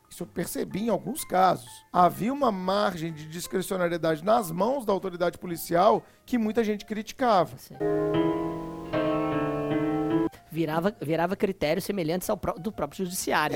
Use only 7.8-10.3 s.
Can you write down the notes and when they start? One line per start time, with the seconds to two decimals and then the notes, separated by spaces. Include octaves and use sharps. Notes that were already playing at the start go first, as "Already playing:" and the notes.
Already playing: D#3 G#3 C#4 F4 A#4
8.14 E3
8.93 D#3 A3 C4 D#4
9.32 D3
9.71 D#3
10.10 E3